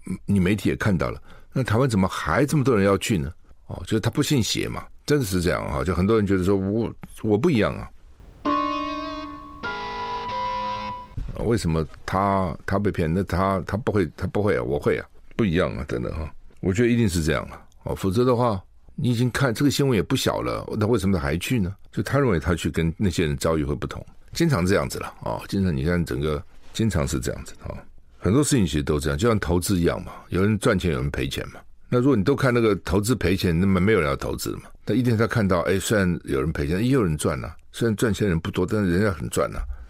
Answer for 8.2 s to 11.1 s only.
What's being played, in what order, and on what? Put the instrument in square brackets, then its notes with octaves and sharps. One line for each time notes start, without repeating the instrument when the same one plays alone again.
[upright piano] D4 [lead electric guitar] D#4 [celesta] C6 C#6
[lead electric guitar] A#3 G#4 [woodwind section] B5 [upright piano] F6
[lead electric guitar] G#2 C5